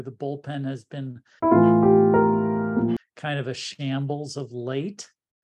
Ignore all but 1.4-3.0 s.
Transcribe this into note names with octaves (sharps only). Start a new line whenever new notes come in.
E4
A2 E3 F4
G4
A#4
A#2 F3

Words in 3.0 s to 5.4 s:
kind of a shambles of late,